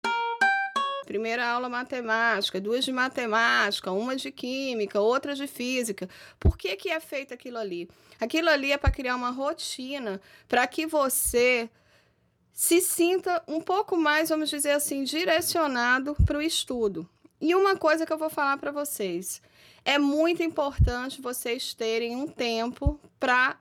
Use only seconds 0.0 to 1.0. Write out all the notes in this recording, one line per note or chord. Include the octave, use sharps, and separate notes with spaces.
A#4
G5
C#5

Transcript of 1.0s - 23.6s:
primeira aula matemática, duas de matemática, uma de química, outra de física. Por que, que é feito aquilo ali? Aquilo ali é para criar uma rotina para que você se sinta um pouco mais, vamos dizer assim, direcionado para o estudo. E uma coisa que eu vou falar para vocês: é muito importante vocês terem um tempo para